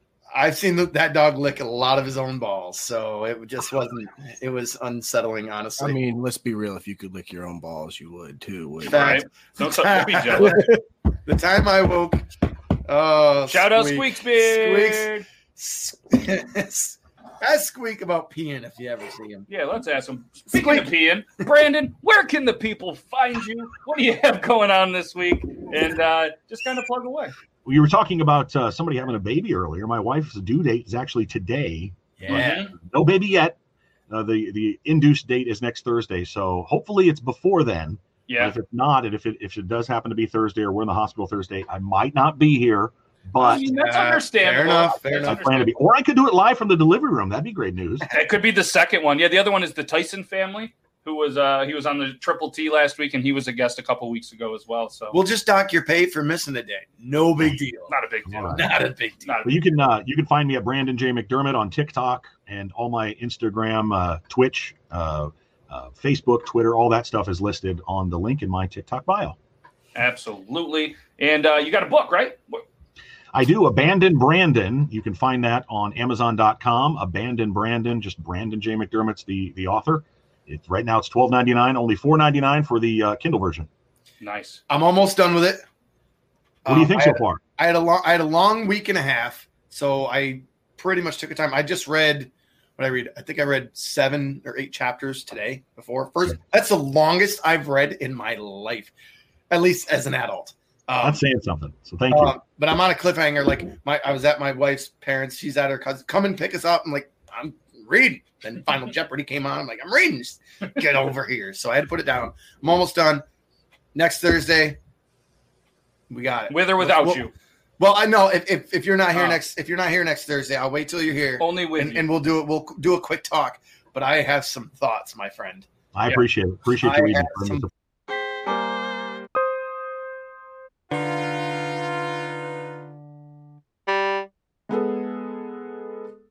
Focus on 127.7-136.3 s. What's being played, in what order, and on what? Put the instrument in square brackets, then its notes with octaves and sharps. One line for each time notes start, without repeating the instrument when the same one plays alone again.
[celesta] G#4 G5 B6 [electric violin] C5
[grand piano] G3 A#3 [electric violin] C5 [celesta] G#5 A#5 D6
[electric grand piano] C5 D#6
[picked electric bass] D3 [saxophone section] D#4 B4 [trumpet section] F4
[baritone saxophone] G3
[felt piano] G#3 B3 G#4 A4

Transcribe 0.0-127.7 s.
I've seen th- that dog lick a lot of his own balls, so it just wasn't. It was unsettling, honestly. I mean, let's be real. If you could lick your own balls, you would too. Wouldn't Fact. Don't, don't be jealous. the time I woke, oh, Shout out Squeak. Squeaks Beard. Squeaks. Ask Squeak about peeing if you ever see him. Yeah, let's ask him. Speaking of peeing, Brandon, where can the people find you? What do you have going on this week? And uh, just kind of plug away. Well, you were talking about uh, somebody having a baby earlier. My wife's due date is actually today. Yeah. No baby yet. Uh, the the induced date is next Thursday, so hopefully it's before then. Yeah. But if it's not, and if it if it does happen to be Thursday or we're in the hospital Thursday, I might not be here. But I mean, that's Uh, understandable. fair enough, fair enough. I plan to be, or I could do it live from the delivery room. That'd be great news. It could be the second one. Yeah, the other one is the Tyson family, who was uh he was on the Triple T last week, and he was a guest a couple weeks ago as well. So We'll just dock your pay for missing a day. No big deal. not a big deal. All right. Not a big deal. Not a But you can uh, you can find me at Brandon J McDermott on TikTok and all my Instagram, uh, Twitch, uh, uh, Facebook, Twitter, all that stuff is listed on the link in my TikTok bio. absolutely. And uh, you got a book, right? What- I do Abandon Brandon. You can find that on Amazon.com. Abandon Brandon, just Brandon J McDermott's the the author. It's right now it's twelve ninety nine, only four ninety nine for the uh, Kindle version. Nice. I'm almost done with it. What do you Um, think I so had- far? I had a long I had a long week and a half, so I pretty much took a time. I just read what I read. I think I read seven or eight chapters today before. First, that's the longest I've read in my life, at least as an adult. Um, That's saying something. So thank you. uh, but I'm on a cliffhanger. Like my, I was at my wife's parents. She's at her cousin. Come and pick us up. I'm like, I'm reading. Then Final Jeopardy came on. I'm like, I'm reading. Just get over here. So I had to put it down. I'm almost done. Next Thursday, we got it. With or without Well- you. Well, I know if, if if you're not here Oh. next if you're not here next Thursday, I'll wait till you're here. Only with and, you. and we'll do it. We'll do a quick talk. But I have some thoughts, my friend. I yeah. appreciate it. Appreciate I the have some support.